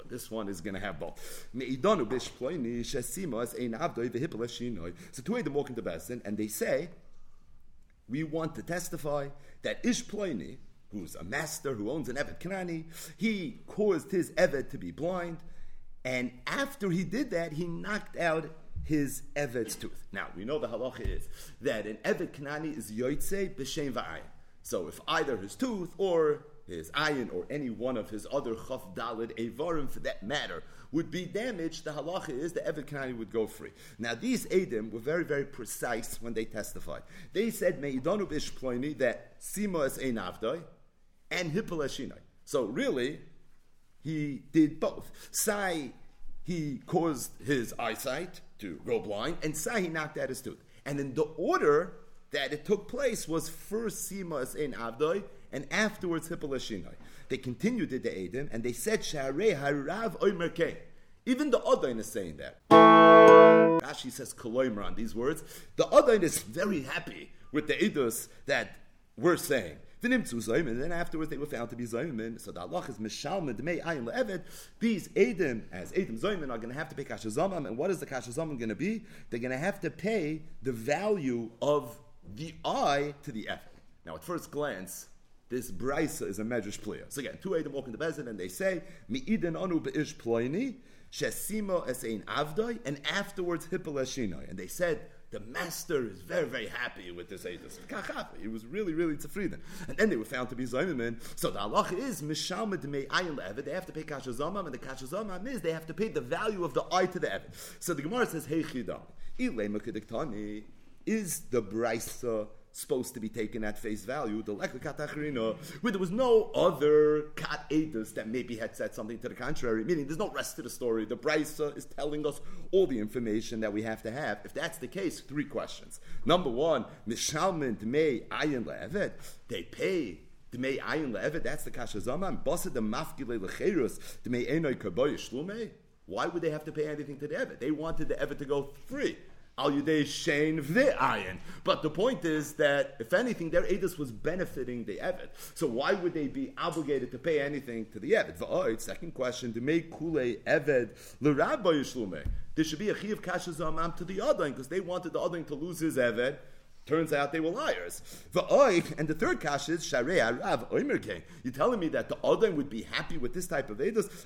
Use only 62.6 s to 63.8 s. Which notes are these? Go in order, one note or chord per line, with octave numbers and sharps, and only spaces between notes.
E3 A3 C#6
B4